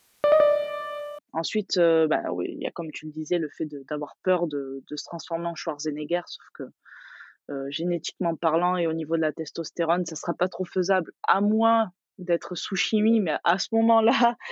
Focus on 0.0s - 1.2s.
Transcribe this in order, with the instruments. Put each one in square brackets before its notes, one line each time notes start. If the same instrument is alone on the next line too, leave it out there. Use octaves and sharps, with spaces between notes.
[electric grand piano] D5
D#5
D5